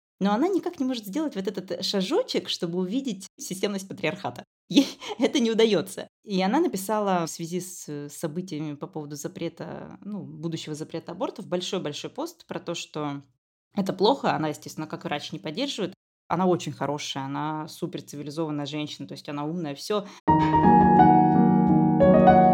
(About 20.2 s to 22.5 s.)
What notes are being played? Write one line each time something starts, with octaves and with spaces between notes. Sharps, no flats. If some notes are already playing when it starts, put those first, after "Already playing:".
D#3 A#5
A#5
F#3 A#3 G#5
G#5
D#3 F#5
F#3 A#3
D#3
F#3 C#5
A#3 D#5
F#5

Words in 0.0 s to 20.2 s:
Но она никак не может сделать вот этот шажочек, чтобы увидеть системность патриархата. Ей это не удается. И она написала в связи с событиями по поводу запрета, ну, будущего запрета абортов, большой-большой пост про то, что это плохо. Она, естественно, как врач не поддерживает. Она очень хорошая, она супер цивилизованная женщина, то есть она умная, все.